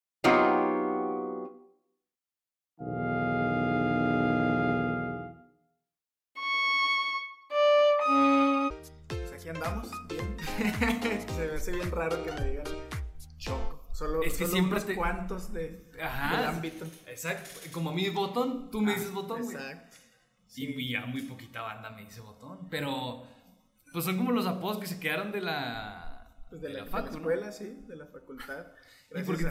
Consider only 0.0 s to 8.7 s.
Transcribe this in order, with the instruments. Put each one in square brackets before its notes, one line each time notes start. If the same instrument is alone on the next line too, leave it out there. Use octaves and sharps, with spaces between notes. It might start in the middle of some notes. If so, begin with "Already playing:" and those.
[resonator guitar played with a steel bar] F#3 B3 C4 D#4 F4 G4
[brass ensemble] B1 E2 D#3 G#4 F5
[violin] C#6
D5
C#4 D#6